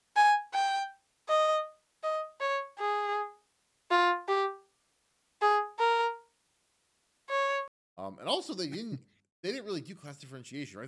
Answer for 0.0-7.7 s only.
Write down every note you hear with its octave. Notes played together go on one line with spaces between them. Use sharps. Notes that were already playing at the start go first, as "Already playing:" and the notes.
G#5
G5
D#5
D#5
C#5
G#4
F4
G4
G#4
A#4
C#5